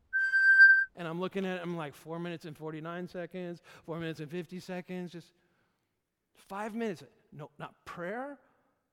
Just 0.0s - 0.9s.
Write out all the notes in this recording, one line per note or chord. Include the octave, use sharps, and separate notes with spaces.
G6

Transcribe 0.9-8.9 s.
And I'm looking at it, I'm like, four minutes and 49 seconds, four minutes and 50 seconds, just five minutes. No, not prayer,